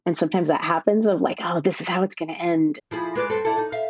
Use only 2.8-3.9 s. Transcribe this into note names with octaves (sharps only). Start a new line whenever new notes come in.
F3 E4 G#4
G#3 B4 D5
G2 C4 A4
D4 E4 A4
D#4
E5 F5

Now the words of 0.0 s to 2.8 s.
And sometimes that happens of like, oh, this is how it's going to end.